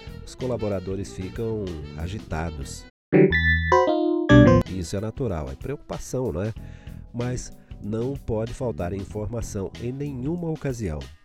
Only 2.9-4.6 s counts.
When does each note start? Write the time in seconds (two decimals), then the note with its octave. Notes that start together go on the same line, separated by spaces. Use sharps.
3.12 D3 E3 F#3 G3
3.30 E2 A6 B6
3.72 F#4 C5 B5
3.87 D#4 F4
4.29 B1 B2 G3 D4 D5 G#6
4.44 A1 D#2 F3 B3 C5